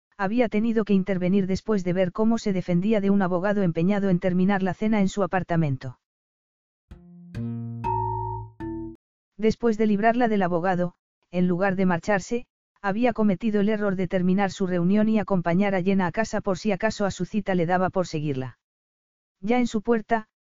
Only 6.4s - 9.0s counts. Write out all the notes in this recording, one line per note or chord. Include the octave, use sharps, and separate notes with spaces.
F3
A#2
A1 F#4 A5 A#5
D#1 E4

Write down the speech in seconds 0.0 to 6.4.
había tenido que intervenir después de ver cómo se defendía de un abogado empeñado en terminar la cena en su apartamento.